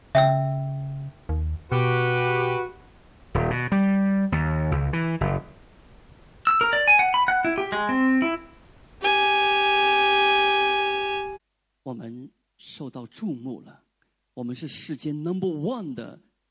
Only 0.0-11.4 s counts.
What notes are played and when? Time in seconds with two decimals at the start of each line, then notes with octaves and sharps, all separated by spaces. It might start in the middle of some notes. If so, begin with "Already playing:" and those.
0.15 C#3 E5 G5 E6
1.29 D#2
1.72 B2 F#4 G4 B4
3.35 D#1
3.50 B2
3.72 G3
4.32 D#2
4.71 C#2
4.93 E3
5.21 F#1
6.47 E6
6.61 A#4
6.73 D5
6.88 G#5
6.99 F#5
7.14 B5
7.28 F#5
7.45 E4
7.58 G4
7.72 G#3
7.89 C4
8.22 E4
9.02 G4 G#5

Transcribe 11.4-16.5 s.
我们受到注目了，我们是世界 number one 的